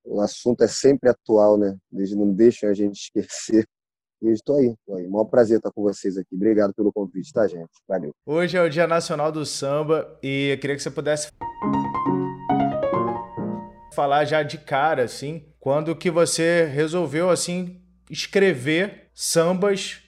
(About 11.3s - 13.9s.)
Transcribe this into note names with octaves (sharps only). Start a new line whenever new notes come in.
A#5
C#3 G#3 C6
A#5
A#5
C6
C#3 F#3 A#5
C#3 G#3 F#5
F5
D#5
C#5
A#2 F#3 C6
G#5
A#5
A#2 F3 G#3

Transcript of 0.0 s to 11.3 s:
O assunto é sempre atual, né? Eles não deixam a gente esquecer e estou aí, estou aí. Maior prazer estar com vocês aqui. Obrigado pelo convite, tá, gente? Valeu. Hoje é o Dia Nacional do Samba e eu queria que você pudesse